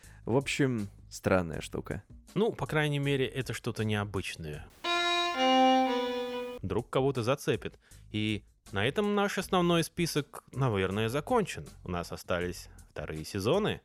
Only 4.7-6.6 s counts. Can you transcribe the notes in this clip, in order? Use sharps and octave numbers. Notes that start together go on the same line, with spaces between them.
F4
C4
B3